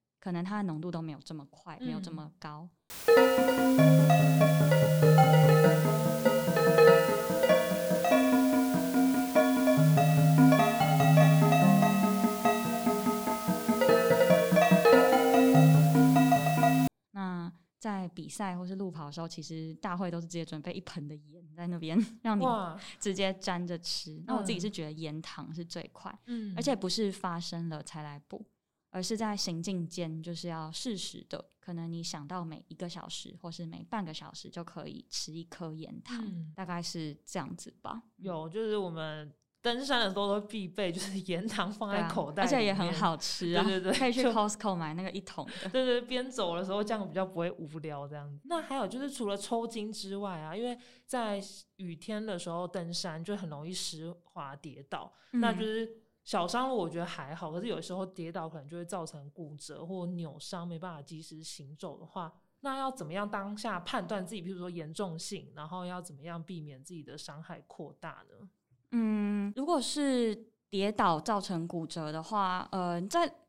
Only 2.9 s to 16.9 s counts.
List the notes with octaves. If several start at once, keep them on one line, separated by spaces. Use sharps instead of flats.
A#4
C4 C5
C4
C5
C4
D#3 D#5
D#3
F5
D#3
D#3 D#5
D#3
C5
D#3
D#3 A#4
G5
D#3
C5
D#3
A#4
F3 C5
A#3
F3
A#3 C5
F3
A#4
F3
A#4
F3 C5
A#3
F3
C5
F3 D#5
F3
F3
F5
C4 D#5
C4
C4
F3
C4
C4
C4 D#5
C4
D#5
D#3
D#3 F5
D#3
C4
D#5
A#3 F5
D#3 G5
D#3 F5
D#5
D#3 F5
A#3
F5
G3
A#3 F5
A#3
A#3
A#3 F5
F3
A#3
A#3
A#3
F3
A#3
C5
F3 A#4
F3 C5
C5
F3 D#5
F3 D#5
F5
F3
A#4
C4 C5
C4 G5
C4 F5
D#3 F5
D#3
C4
C4 F5
D#3 F5
F5
C4
F5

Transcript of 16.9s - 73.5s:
那在比赛或是路跑的时候，其实大会都是直接准备一盆的盐在那边， 让你直接沾着吃。那我自己是觉得盐糖是最快，嗯，而且不是发生了才来补，而是在行进间就是要适时的，可能你想到每一个小时或是每半个小时就可以吃一颗盐糖，大概是这样子吧。有，就是我们。登山的时候都必备， 就是盐糖放在口袋，而且也很好吃啊！对对对，可以去 Costco 买那个一桶的。对对，边走的时候这样比较不会无聊这样子。那还有就是除了抽筋之外啊，因为在雨天的时候登山就很容易湿滑跌倒，那就是小伤我觉得还好，可是有时候跌倒可能就会造成骨折或扭伤，没办法及时行走的话，那要怎么样当下判断自己，譬如说严重性，然后要怎么样避免自己的伤害扩大呢？嗯，如果是跌倒造成骨折的话，呃，在